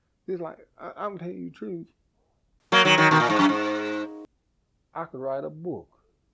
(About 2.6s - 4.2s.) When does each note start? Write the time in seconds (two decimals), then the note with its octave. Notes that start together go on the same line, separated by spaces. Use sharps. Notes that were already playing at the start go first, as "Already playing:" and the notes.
2.72 F#3 A#3
2.85 D#3 F#3
2.98 D#3 F#3
3.11 B2 D#3
3.20 A#2
3.30 G#2
3.39 F#2
3.49 G#2